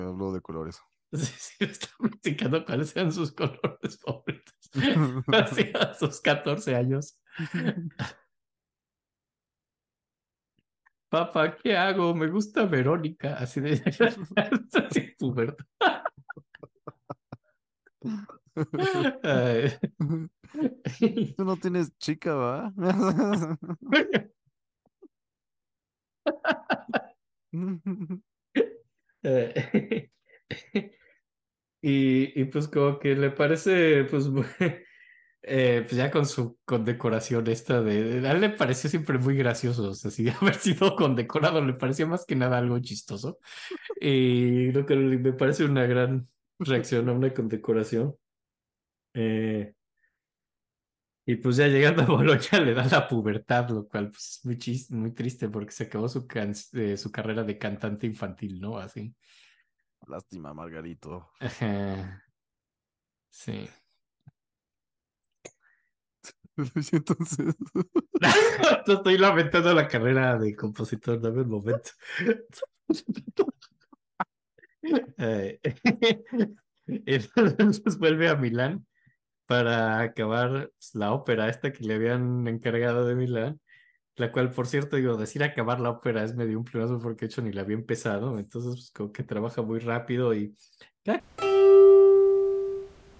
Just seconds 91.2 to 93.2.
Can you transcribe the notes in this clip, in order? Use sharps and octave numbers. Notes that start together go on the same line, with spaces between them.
G4 E5